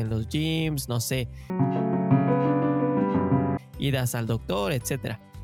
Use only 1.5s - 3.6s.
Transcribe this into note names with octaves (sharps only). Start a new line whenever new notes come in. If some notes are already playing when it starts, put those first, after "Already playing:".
Already playing: F#3
C#3
A3
F#3
C#3
B3
D4
D4
B3
G3
F#2
C#3